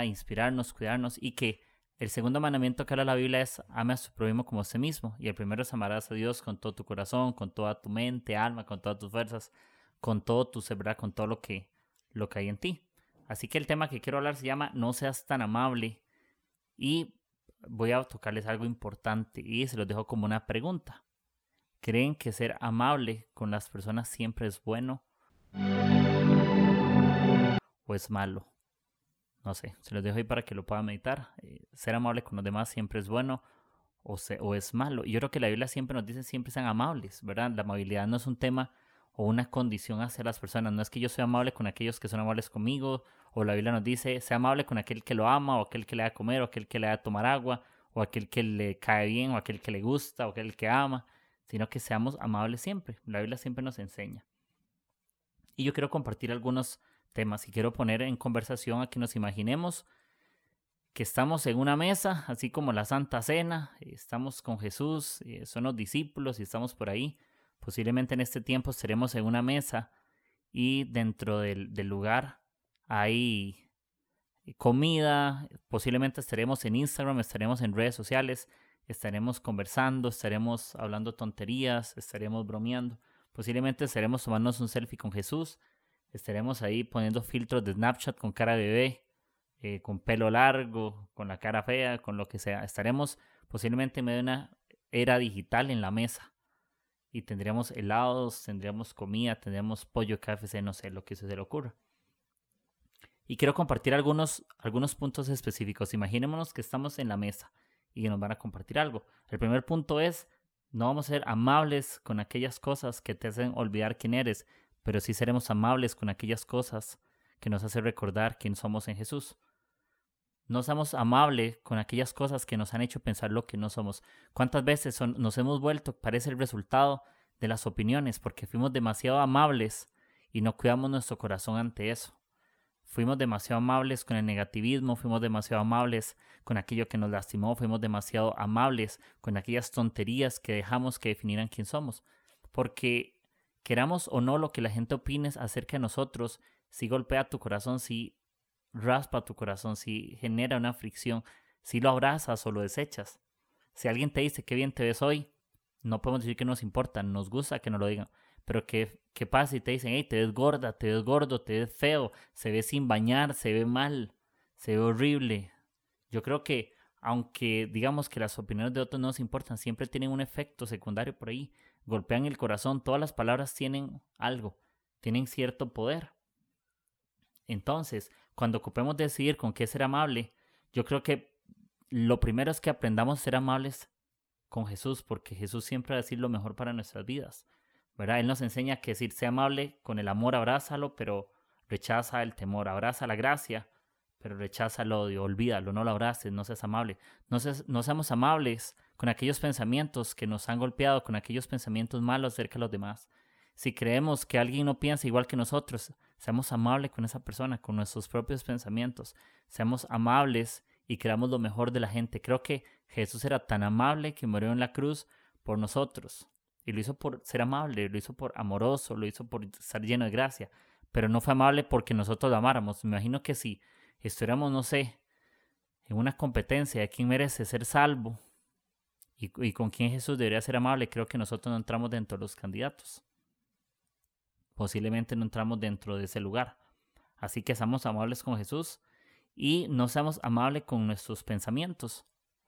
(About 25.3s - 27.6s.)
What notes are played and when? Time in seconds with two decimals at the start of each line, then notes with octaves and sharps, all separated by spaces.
25.51 G2 D3 G3 B3 F#5
25.80 A5
26.09 E2 D3 G3 B3 B5
26.38 A5
26.67 F#2 C#3 G3 B3
26.95 F#5
27.24 B2 G3 B3